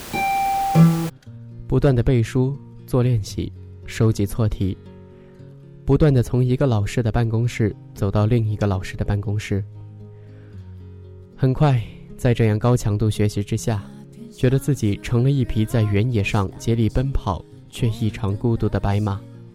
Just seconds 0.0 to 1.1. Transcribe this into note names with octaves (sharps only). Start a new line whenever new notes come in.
G5
E3